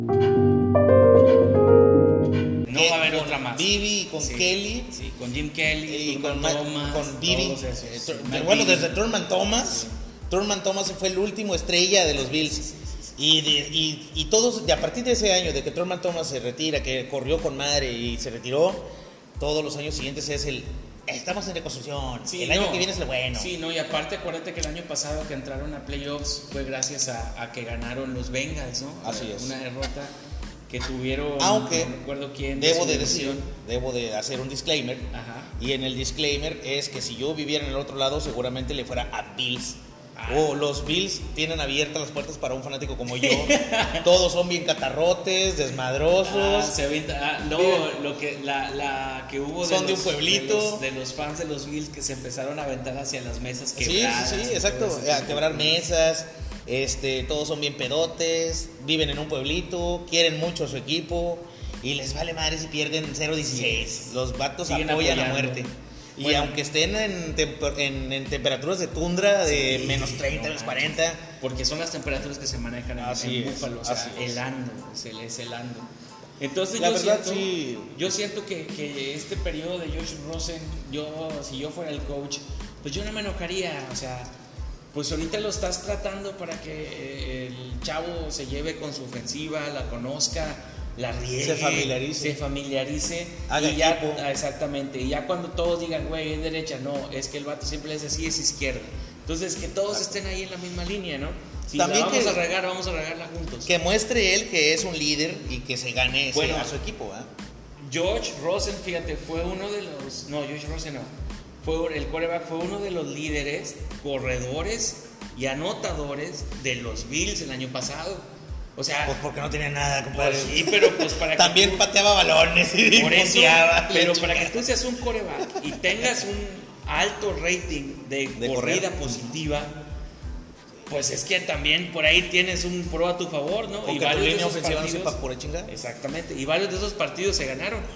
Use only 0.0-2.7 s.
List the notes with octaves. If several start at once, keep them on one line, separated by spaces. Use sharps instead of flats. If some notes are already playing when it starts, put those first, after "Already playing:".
Already playing: A#1
G1 G4
G1
G1
D5
G2 C5
A#4
F2 C5
A#4
G1 C5
G#4
F2 A#4
D#3
G1